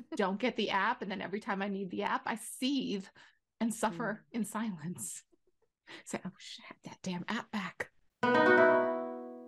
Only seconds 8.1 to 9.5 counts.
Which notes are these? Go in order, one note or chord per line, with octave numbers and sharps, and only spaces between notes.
B3
D#4
F#4
E4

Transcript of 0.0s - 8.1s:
don't get the app. And then every time I need the app, I seethe and suffer mm. in silence. Say, oh, shit, that damn app back.